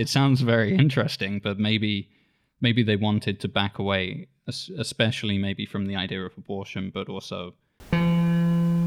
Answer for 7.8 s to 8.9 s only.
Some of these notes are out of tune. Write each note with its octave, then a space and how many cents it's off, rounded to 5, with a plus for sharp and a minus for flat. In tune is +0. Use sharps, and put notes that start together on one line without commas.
F3 -45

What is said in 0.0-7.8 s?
it sounds very interesting, but maybe maybe they wanted to back away, especially maybe from the idea of abortion, but also